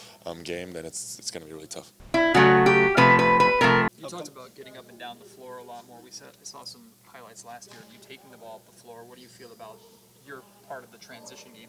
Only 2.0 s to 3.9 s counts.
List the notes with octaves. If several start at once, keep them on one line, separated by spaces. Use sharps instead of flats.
E4
C#3 F#3 A3 F#4
G4
C3 F3 A3 B4
B4
B4
C3 F3 A3 A#4